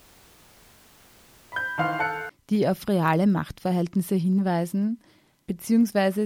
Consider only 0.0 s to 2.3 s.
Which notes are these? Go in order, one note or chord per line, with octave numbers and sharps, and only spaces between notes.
B5 G6
D#3 E3 F5 C6 F6
A4 F5 A5 F#6 C#7